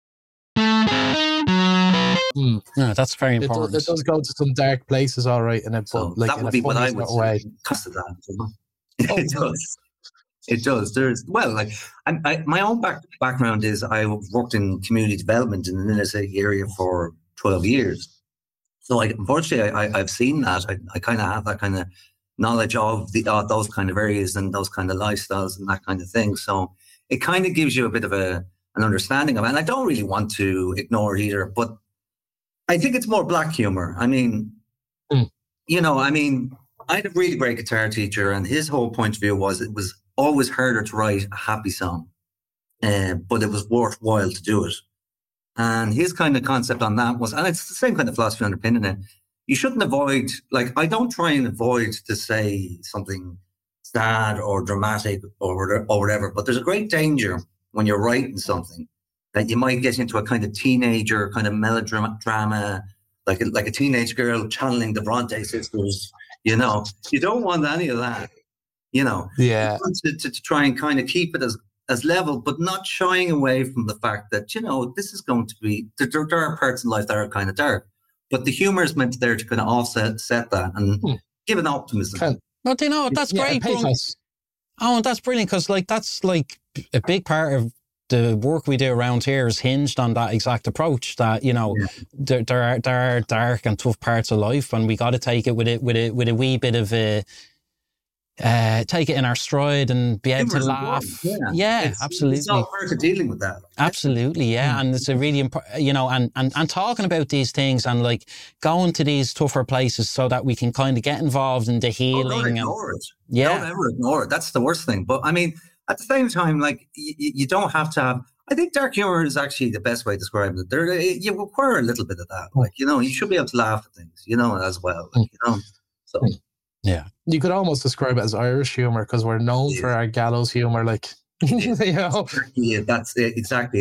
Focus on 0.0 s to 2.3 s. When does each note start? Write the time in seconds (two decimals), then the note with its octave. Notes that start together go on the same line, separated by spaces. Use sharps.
0.57 A3
0.87 C4 G#4
1.13 D#4
1.48 F#3
1.91 F#3 B4
2.15 C5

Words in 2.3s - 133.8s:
Mm. No, that's very important. It does, it does, go to some dark places, all right, and it, so like that would be what I would way. Cast that. Oh, it does. It does. There's well, like I, I, my own back, background is I worked in community development in the inner city area for twelve years. So, like, unfortunately, I, have seen that. I, I kind of have that kind of knowledge of the uh, those kind of areas and those kind of lifestyles and that kind of thing. So, it kind of gives you a bit of a an understanding of it. And I don't really want to ignore either, but I think it's more black humor. I mean, mm. you know, I mean, I had a really great guitar teacher, and his whole point of view was it was always harder to write a happy song, uh, but it was worthwhile to do it. And his kind of concept on that was, and it's the same kind of philosophy underpinning it. You shouldn't avoid, like, I don't try and avoid to say something sad or dramatic or, or whatever, but there's a great danger when you're writing something that you might get into a kind of teenager kind of melodrama, like a, like a teenage girl channeling the Bronte sisters. You know, you don't want any of that. You know, yeah, to, to, to try and kind of keep it as as level, but not shying away from the fact that you know this is going to be there, there are parts in life that are kind of dark, but the humor is meant there to kind of offset set that and hmm. give an optimism. Can, well, do you know that's yeah, great. Oh, that's brilliant because like that's like a big part of the work we do around here is hinged on that exact approach that you know yeah. there, there are there are dark and tough parts of life and we got to take it with it with it with a wee bit of a uh, take it in our stride and be able to laugh. Yeah, yeah it's, absolutely. It's all part of dealing with that. Absolutely, yeah. Mm. And it's a really important, you know, and, and, and talking about these things and like going to these tougher places so that we can kind of get involved in the healing. Oh, don't ignore and, it. Yeah. Don't ever ignore it. That's the worst thing. But I mean, at the same time, like y- you don't have to have. I think dark humor is actually the best way to describe it. There, you require a little bit of that. Like you know, you should be able to laugh at things, you know, as well. Like, you know, so yeah, you could almost describe it as Irish humor because we're known yeah. for our gallows humor. Like you know, yeah, that's it, exactly.